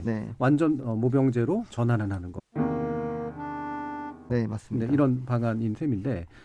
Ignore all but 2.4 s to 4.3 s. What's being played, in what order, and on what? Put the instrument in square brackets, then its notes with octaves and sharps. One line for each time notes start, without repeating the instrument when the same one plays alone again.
[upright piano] E2 C3 D#3 [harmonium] A#3
[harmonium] D4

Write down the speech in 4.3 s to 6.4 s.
네, 맞습니다. 네, 이런 방안인 셈인데